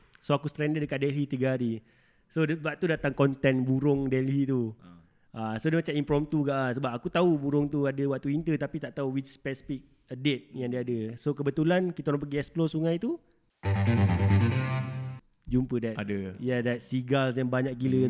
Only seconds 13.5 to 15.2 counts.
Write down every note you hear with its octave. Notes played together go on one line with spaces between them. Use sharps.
G2
G2
A#2
G2
F2
G2
G2
A#2
C3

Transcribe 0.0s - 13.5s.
So aku stranded dekat Delhi 3 hari. So sebab tu datang konten burung Delhi tu. Uh. So dia macam impromptu ke lah. Sebab aku tahu burung tu ada waktu winter Tapi tak tahu which specific uh, date yang dia ada. So kebetulan kita orang pergi explore sungai tu